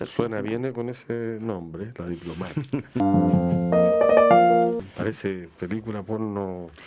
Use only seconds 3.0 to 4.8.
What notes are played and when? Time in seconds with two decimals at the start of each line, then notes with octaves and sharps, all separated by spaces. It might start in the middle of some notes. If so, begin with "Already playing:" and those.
Already playing: G2 F5
3.14 F2
3.33 F2
3.52 F2
3.72 A#3 D#5
3.91 A#3
4.01 D5
4.09 A#3 D#5
4.17 D5
4.30 F3 F5
4.50 A#3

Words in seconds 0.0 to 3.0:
próxima. Suena bien con ese nombre, la diplomática.